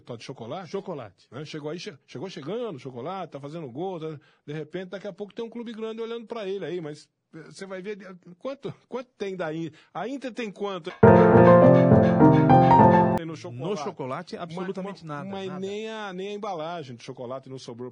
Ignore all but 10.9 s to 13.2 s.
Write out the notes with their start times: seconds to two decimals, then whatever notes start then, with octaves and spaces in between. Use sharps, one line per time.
11.03 A2 F3 A#4
11.18 A4
11.32 A#2 F3 A#4
11.47 C5
11.62 C3 F3 D5
11.91 A2 F3
12.20 C3 D#3 A#4
12.49 C3 F3 G5
12.71 A#5
12.79 A2 F3 A5
12.93 A5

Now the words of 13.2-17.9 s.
aí no chocolate? No chocolate, absolutamente Mas- nada. Mas nada. nem a, nem a embalagem de chocolate não sobrou